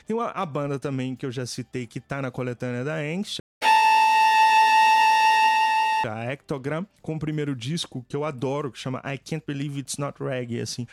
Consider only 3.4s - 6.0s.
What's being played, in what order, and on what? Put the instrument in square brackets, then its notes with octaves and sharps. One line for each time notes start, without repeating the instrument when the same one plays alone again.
[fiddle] A5 A#5